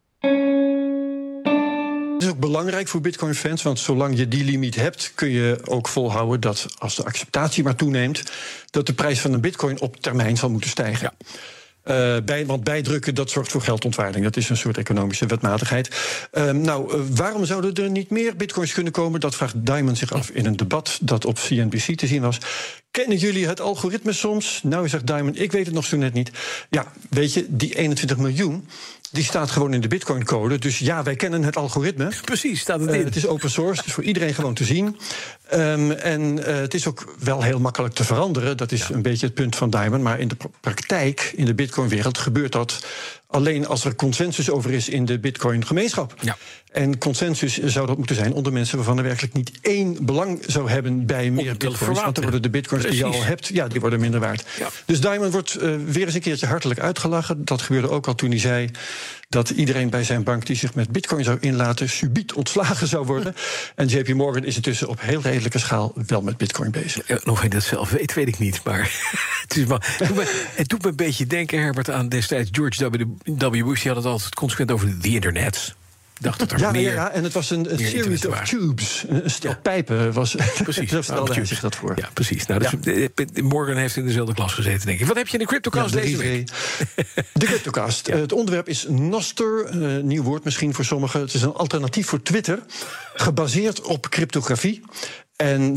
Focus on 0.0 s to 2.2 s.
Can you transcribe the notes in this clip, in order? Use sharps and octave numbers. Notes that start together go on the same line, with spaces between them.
C#4
D4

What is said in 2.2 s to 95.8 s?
is ook belangrijk voor bitcoin-fans, want zolang je die limiet hebt, kun je ook volhouden dat als de acceptatie maar toeneemt, dat de prijs van een bitcoin op termijn zal moeten stijgen. Ja. Uh, bij, want bijdrukken, dat zorgt voor geldontwaarding. Dat is een soort economische wetmatigheid. Uh, nou, uh, waarom zouden er niet meer bitcoins kunnen komen? Dat vraagt Diamond zich af in een debat dat op CNBC te zien was. Kennen jullie het algoritme soms? Nou, zegt Diamond, ik weet het nog zo net niet. Ja, weet je, die 21 miljoen, die staat gewoon in de Bitcoin-code. Dus ja, wij kennen het algoritme. Precies, staat het in. Uh, het is open source, dus voor iedereen gewoon te zien. Um, en uh, het is ook wel heel makkelijk te veranderen. Dat is ja. een beetje het punt van Diamond. Maar in de praktijk, in de Bitcoin-wereld, gebeurt dat alleen als er consensus over is in de Bitcoin-gemeenschap. Ja. En consensus zou dat moeten zijn onder mensen waarvan er werkelijk niet één belang zou hebben bij meer bitcoins. Want dan worden de bitcoins Precies. die je al hebt, ja, die worden minder waard. Ja. Dus Diamond wordt uh, weer eens een keertje hartelijk uitgelachen. Dat gebeurde ook al toen hij zei dat iedereen bij zijn bank die zich met bitcoin zou inlaten, subiet ontslagen zou worden. en JP Morgan is intussen op heel redelijke schaal wel met bitcoin bezig. Ja, nog hij dat zelf weet, weet ik niet. Maar het, is het, doet me, het doet me een beetje denken, Herbert, aan destijds George W. Bush. Die had het altijd consequent over de internet dacht dat er ja, meer... Ja, en het was een, een series of tubes. Een stel ja. pijpen. Was, precies. Zo stelde hij zich dat voor. Ja, precies. Nou, dus ja. Morgan heeft in dezelfde klas gezeten, denk ik. Wat heb je in de CryptoCast ja, de deze week? De CryptoCast. Het onderwerp is Noster. Uh, nieuw woord misschien voor sommigen. Het is een alternatief voor Twitter. Gebaseerd op cryptografie. En